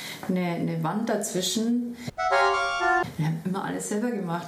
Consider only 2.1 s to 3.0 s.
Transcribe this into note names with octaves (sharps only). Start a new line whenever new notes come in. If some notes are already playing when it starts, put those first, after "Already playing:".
E5 F#5
G4 C#5 F5 G#5 A#5 C6
F5 C#6 D6
F4 F#4 F5 A5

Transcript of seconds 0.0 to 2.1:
eine, eine Wand dazwischen.